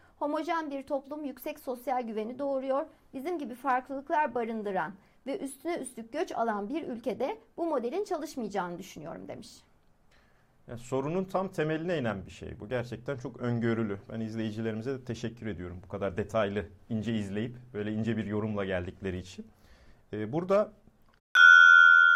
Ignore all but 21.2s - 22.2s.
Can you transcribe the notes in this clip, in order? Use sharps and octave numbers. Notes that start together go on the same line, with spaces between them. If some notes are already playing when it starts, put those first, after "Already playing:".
F6 F#6